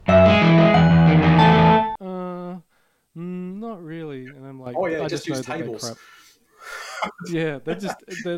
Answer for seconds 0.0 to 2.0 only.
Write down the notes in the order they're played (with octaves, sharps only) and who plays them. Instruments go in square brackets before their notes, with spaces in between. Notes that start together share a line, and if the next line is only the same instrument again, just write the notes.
[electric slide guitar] F#2 [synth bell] E5
[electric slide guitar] G#3
E3
G#3
[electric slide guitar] E2 [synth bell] F#5
[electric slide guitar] E2
D#3
E2
[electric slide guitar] A3 [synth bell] A5
[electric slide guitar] E2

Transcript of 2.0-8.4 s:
"Uh, mm, not really." And I'm like, oh yeah, I just, know use tables. yeah, they're just they're